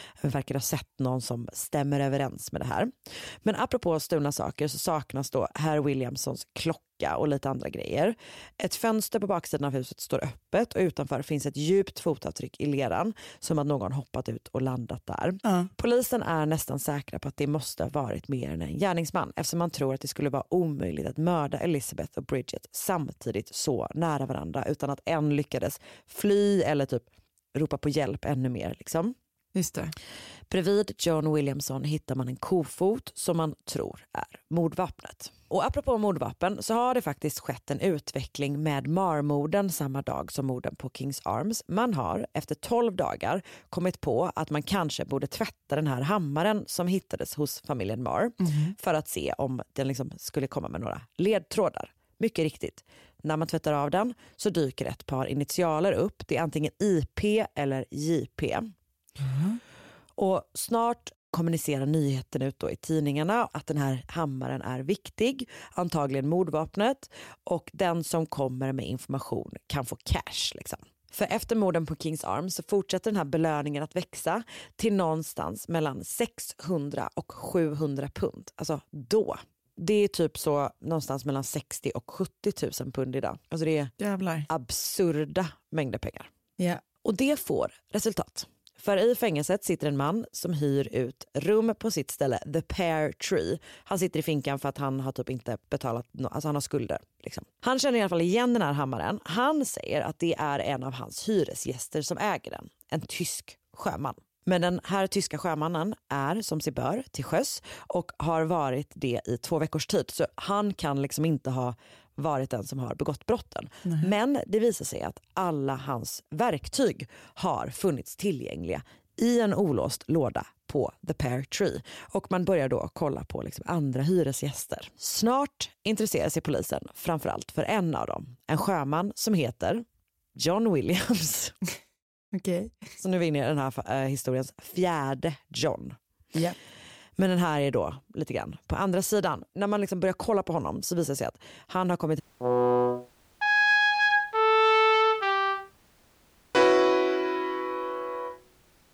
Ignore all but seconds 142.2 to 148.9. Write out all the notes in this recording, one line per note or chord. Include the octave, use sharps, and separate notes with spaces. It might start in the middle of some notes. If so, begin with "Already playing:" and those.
B2
G#5
A4
G4
C#4 E4 F#4 B4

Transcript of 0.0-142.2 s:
verkar ha sett någon som stämmer överens med det här. Men apropå stulna saker så saknas då herr Williamsons klocka och lite andra grejer. Ett fönster på baksidan av huset står öppet och utanför finns ett djupt fotavtryck i leran som att någon hoppat ut och landat där. Uh. Polisen är nästan säkra på att det måste ha varit mer än en gärningsman eftersom man tror att det skulle vara omöjligt att mörda Elizabeth och Bridget samtidigt så nära varandra utan att en lyckades fly eller typ ropa på hjälp ännu mer. Liksom. Just det. Bredvid John Williamson hittar man en kofot som man tror är mordvapnet. Och apropå mordvapen så har det faktiskt skett en utveckling med marmorden samma dag som morden på Kings Arms. Man har efter 12 dagar kommit på att man kanske borde tvätta den här hammaren som hittades hos familjen Mar mm. för att se om den liksom skulle komma med några ledtrådar. Mycket riktigt, när man tvättar av den så dyker ett par initialer upp. Det är antingen IP eller JP. Mm. Och snart kommunicerar nyheten ut då i tidningarna att den här hammaren är viktig, antagligen mordvapnet och den som kommer med information kan få cash. Liksom. För efter morden på Kings Arms så fortsätter den här belöningen att växa till någonstans mellan 600 och 700 pund. Alltså då. Det är typ så någonstans mellan 60 och 70 000 pund idag. Alltså det är Jävlar. absurda mängder pengar. Yeah. Och det får resultat. För i fängelset sitter en man som hyr ut rum på sitt ställe, The Pear Tree. Han sitter i finkan för att han har typ inte betalat, alltså han har skulder. Liksom. Han känner i alla fall igen den här hammaren. Han säger att det är en av hans hyresgäster som äger den, en tysk sjöman. Men den här tyska sjömannen är som sig bör till sjöss och har varit det i två veckors tid. Så han kan liksom inte ha varit den som har begått brotten. Men det visar sig att alla hans verktyg har funnits tillgängliga i en olåst låda på The Pear Tree och man börjar då kolla på liksom andra hyresgäster. Snart intresserar sig polisen framförallt för en av dem, en sjöman som heter John Williams. Okej. Så nu är vi inne i den här eh, historiens fjärde John. Ja. Men den här är då lite grann på andra sidan. När man liksom börjar kolla på honom så visar det sig att han har kommit